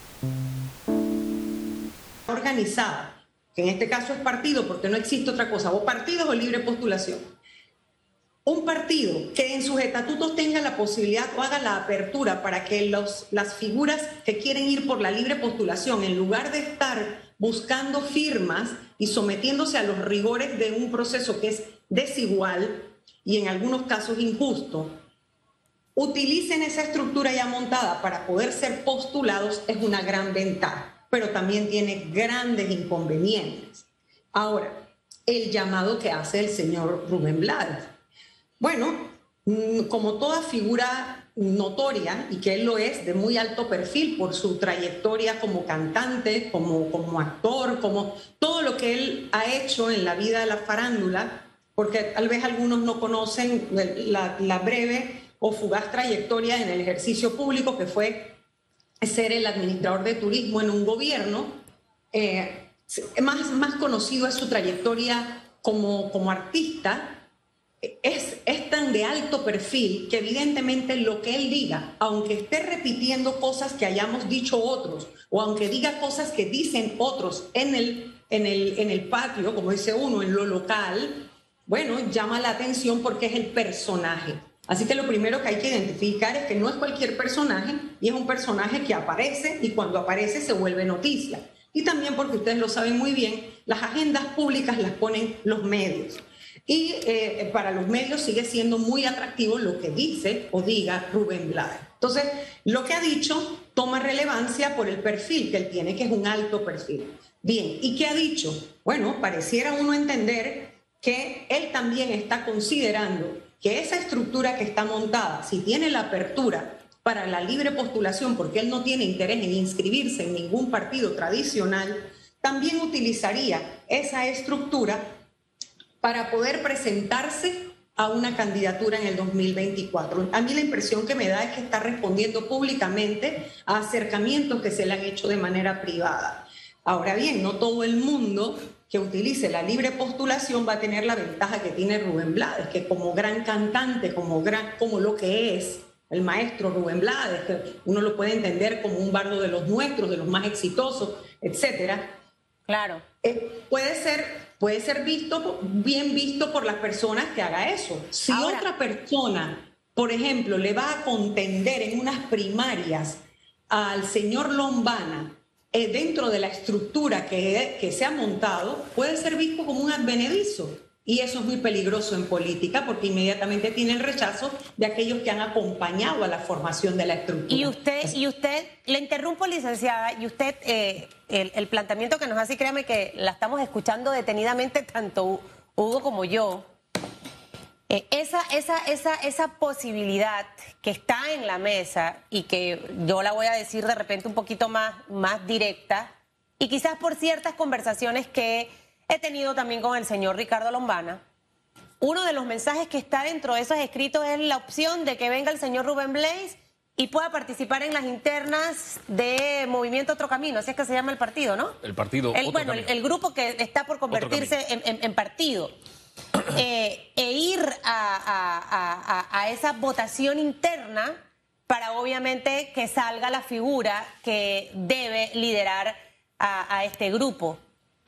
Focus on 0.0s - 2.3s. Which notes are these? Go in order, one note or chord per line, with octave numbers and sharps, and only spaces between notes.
C3
A3 D4 E4